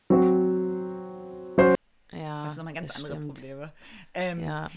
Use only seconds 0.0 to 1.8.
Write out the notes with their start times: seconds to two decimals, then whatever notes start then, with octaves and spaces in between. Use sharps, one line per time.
0.10 F#3 C4 F#4 C5
1.58 F#3 C#4 F#4 C5